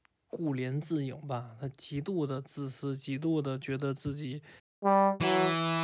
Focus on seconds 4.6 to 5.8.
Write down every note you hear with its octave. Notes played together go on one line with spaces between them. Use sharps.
G3
E3 F#3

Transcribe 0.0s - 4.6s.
顾怜自影吧，他极度的自私，极度的觉得自己